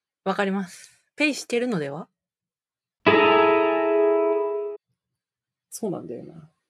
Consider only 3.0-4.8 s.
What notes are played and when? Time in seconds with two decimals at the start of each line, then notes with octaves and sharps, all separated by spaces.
3.07 E4 G#4 A4 G#5 A#5